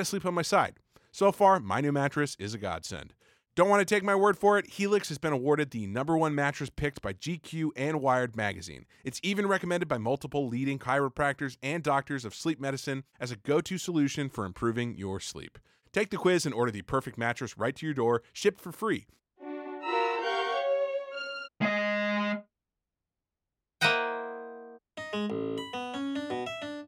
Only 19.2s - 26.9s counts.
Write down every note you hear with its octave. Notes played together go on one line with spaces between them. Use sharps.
D4 F#4
F4 F#4 A#4 A#5 B5 E6
G4 A#4 F5 F#5 C#6 G6
C#5
F6
G#3 D#5
A#3 E4 C5 D#5 F#5 G5
D#4
G#3
A1
B5
B3
C#4
D4
B2
E5
D4